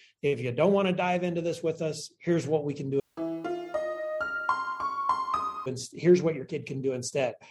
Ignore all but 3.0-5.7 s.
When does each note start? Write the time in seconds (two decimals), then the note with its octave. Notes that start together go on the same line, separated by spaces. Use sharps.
3.17 E3
3.44 F4
3.74 D#5
4.21 F6
4.49 C6
4.80 C#6
5.09 C6
5.34 D#6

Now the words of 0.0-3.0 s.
if you don't want to dive into this with us here's what we can do